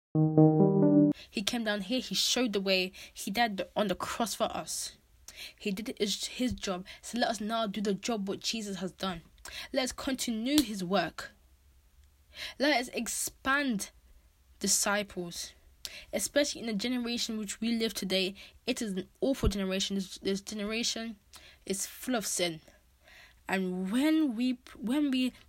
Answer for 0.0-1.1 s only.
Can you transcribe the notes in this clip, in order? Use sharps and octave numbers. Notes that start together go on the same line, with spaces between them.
D#3
D#3
G3
D4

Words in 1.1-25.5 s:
He came down here, he showed the way, he died on the cross for us. He did his, his job. So let us now do the job what Jesus has done. Let's continue his work. Let us expand disciples, especially in the generation which we live today. It is an awful generation. This, this generation is full of sin, and when we when we